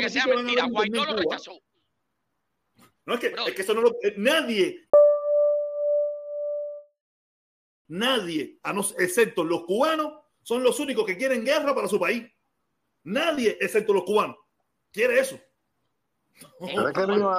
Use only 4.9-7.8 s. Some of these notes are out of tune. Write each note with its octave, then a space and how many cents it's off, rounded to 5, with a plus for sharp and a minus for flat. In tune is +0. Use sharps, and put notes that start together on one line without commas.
D5 +0